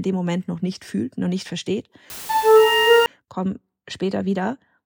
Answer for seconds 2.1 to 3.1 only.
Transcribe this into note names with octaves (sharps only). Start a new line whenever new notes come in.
A5
A4
A#5
A#4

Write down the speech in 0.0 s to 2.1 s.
dem Moment noch nicht fühlt, noch nicht versteht,